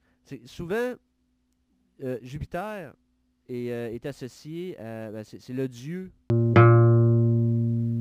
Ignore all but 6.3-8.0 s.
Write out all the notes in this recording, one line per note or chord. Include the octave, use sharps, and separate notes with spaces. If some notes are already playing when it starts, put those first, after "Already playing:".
Already playing: A#2
A#2